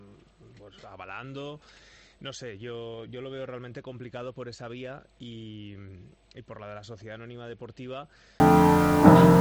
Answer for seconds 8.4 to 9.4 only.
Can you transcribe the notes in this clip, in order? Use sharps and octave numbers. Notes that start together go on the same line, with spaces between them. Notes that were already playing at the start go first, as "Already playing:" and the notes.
Already playing: F2 D3 A3 G5
F1 F2 C3 D#3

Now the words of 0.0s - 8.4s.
pues, avalando. No sé, yo, yo lo veo realmente complicado por esa vía y por la de la sociedad anónima deportiva